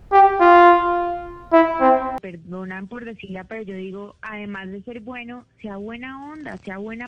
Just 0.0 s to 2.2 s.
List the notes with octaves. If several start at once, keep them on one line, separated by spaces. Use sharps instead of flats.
G4
F4
E4
C4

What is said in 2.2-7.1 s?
perdonan por decirla, pero yo digo, además de ser bueno, sea buena onda, sea buena